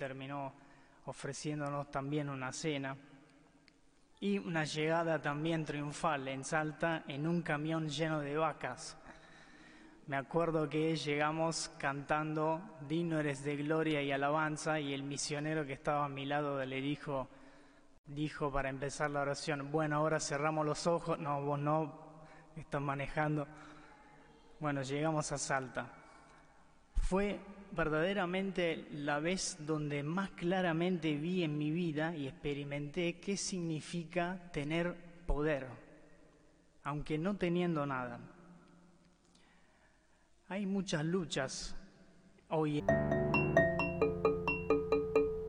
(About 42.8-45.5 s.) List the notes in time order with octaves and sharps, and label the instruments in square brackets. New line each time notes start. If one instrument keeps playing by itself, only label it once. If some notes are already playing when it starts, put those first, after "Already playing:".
Already playing: [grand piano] G2 G3
[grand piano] D2 D3 [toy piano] E5
[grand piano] B2 [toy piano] E5
[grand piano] E3
[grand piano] D2 D3 [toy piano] B5
[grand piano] F2 F3 [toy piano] E5
[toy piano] B5
A4
A4
B5
A4
A4
A4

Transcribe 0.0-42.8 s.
terminó ofreciéndonos también una cena y una llegada también triunfal en Salta en un camión lleno de vacas. Me acuerdo que llegamos cantando Digno de gloria y alabanza y el misionero que estaba a mi lado le dijo, dijo para empezar la oración, bueno, ahora cerramos los ojos, no, vos no, estás manejando. Bueno, llegamos a Salta. Fue verdaderamente la vez donde más claramente vi en mi vida y experimenté qué significa tener poder, aunque no teniendo nada. Hay muchas luchas hoy